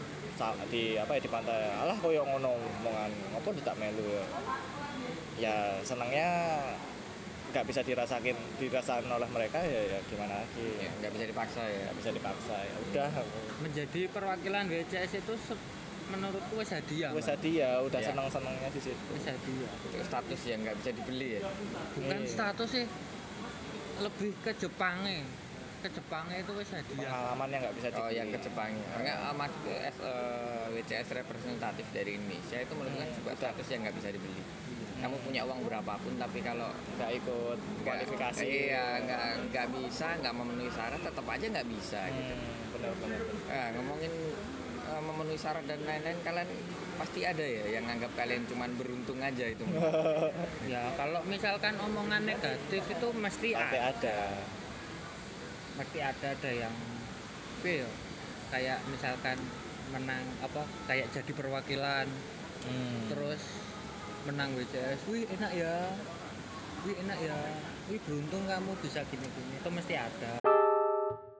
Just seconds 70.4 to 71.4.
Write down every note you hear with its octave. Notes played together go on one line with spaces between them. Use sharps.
G4 G#4 D#5 A5 D6 E6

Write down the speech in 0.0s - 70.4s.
di apa ya di pantai. Alah koyo ngono omongan. Apa tidak melu ya? Ya senangnya nggak bisa dirasakin dirasakan oleh mereka ya, ya gimana lagi Ya, nggak bisa dipaksa ya. nggak bisa dipaksa ya udah menjadi perwakilan BCS itu menurutku wes hadiah wes hadiah udah Iya. senang senangnya di situ wes hadiah Itu status yang nggak bisa dibeli ya. bukan Iya. status sih lebih ke Jepangnya ke Jepangnya itu wes hadiah pengalaman yang nggak bisa Oh dibeli. yang ke Jepang. Makanya uh, mas eh, eh, WCS representatif dari Indonesia itu menurut kan juga status yang nggak bisa dibeli. Kamu punya uang berapapun tapi kalau nggak ikut kualifikasi iya nggak nggak bisa nggak memenuhi syarat tetap aja nggak bisa gitu. hmm, benar benar benar. Nah, ngomongin eh, memenuhi syarat dan lain-lain kalian pasti ada ya yang nganggap kalian cuman beruntung aja itu. ya kalau misalkan omongan negatif itu mesti pasti ada ada mesti ada ada yang ya, kayak misalkan menang apa kayak jadi perwakilan Hmm. terus menang WCS wih enak ya. Wih enak ya. Wih beruntung kamu bisa gini gini itu mesti ada